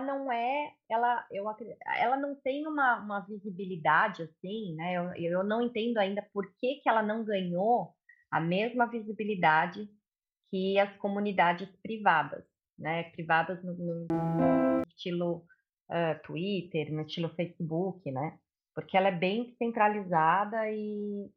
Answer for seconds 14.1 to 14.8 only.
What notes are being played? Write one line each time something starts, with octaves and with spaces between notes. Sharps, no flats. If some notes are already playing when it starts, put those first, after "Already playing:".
Already playing: E3
C4 E4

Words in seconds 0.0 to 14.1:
não é, ela, eu, ela não tem uma, uma visibilidade assim, né? Eu, eu não entendo ainda por que, que ela não ganhou a mesma visibilidade que as comunidades privadas, né? Privadas no, no